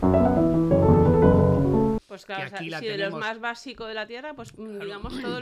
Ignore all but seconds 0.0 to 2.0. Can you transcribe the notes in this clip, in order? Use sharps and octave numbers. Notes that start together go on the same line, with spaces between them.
F#2 F#4
E5
B3
F#5
E3 E5
E3
F#1 C#5
A4
E2
A4
E2 B4
A4
F#1 B4
A4
C#3 B4
C#3
F#4
A3 A4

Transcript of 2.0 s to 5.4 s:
Pues claro, aquí si de lo más básico de la tierra, pues mm, digamos todo